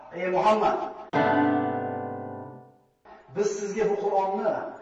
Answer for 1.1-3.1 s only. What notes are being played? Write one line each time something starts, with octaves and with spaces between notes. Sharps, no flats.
G#2 C3 A3 B3 D4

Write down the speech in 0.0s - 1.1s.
أي محمد